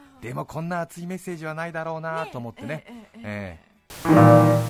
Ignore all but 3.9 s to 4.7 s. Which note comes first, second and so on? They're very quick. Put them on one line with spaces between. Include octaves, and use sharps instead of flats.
E3 D#3 G3 A#2